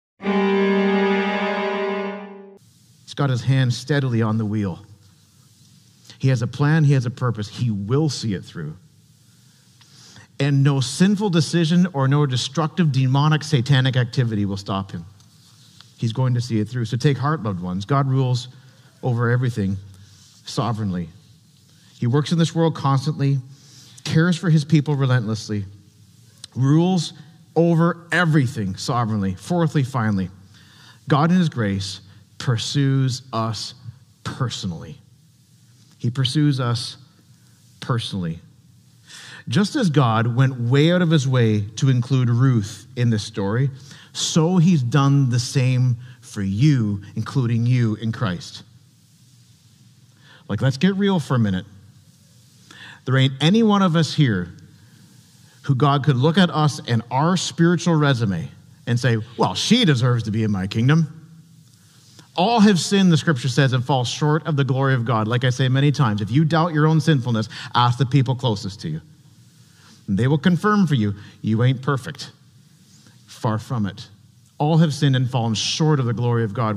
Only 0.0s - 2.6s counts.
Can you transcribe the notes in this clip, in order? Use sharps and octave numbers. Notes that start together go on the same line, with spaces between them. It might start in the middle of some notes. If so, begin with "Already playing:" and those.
G3 G#3 A#3